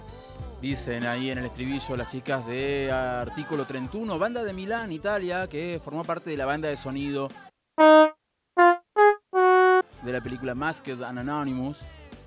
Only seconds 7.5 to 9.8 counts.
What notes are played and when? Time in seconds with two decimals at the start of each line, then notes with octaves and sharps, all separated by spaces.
7.79 D#4
8.58 F4
8.97 G#4
9.35 F#4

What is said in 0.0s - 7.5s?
Dicen ahí en el estribillo las chicas de Artículo 31, banda de Milán, Italia, que formó parte de la banda de sonido